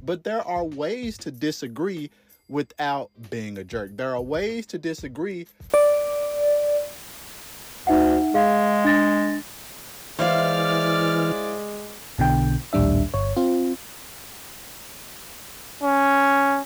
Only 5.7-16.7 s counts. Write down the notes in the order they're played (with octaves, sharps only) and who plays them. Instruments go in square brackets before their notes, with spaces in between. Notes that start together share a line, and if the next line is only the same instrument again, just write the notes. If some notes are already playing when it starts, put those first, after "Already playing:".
[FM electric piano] D5
[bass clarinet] D2 [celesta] D#4 E5 F#5
[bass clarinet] G#3 [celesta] G#4 F5
[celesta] D4 A6 A#6
[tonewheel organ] E3 F6 [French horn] G#3 [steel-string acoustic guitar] E4 C5 F5 [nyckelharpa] D5
[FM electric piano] B1 B2 D3 G5
A#1 D#2 A2 G3 D4 E5
G1 C#5
C4 F4
[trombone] C#4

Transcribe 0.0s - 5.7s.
But there are ways to disagree without being a jerk. There are ways to disagree